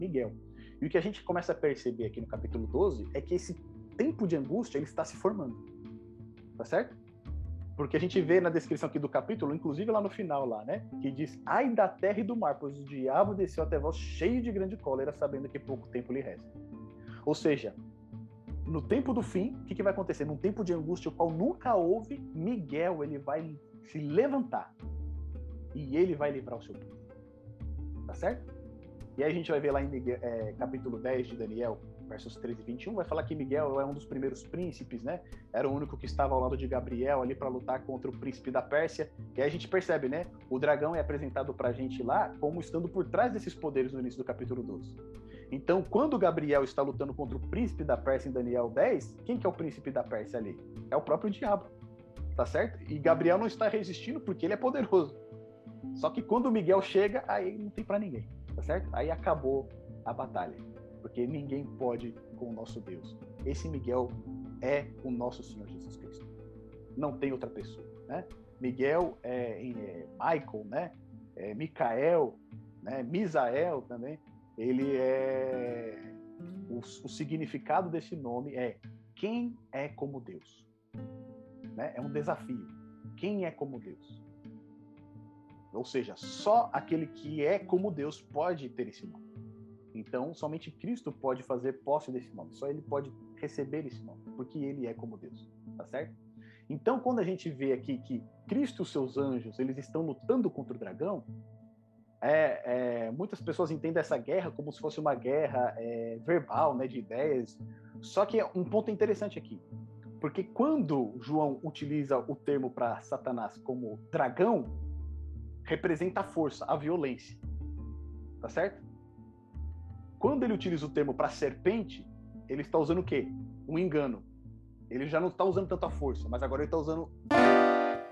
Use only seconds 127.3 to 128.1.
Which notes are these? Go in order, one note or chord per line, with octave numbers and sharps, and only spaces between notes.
B3 D4 F4 G4 D#5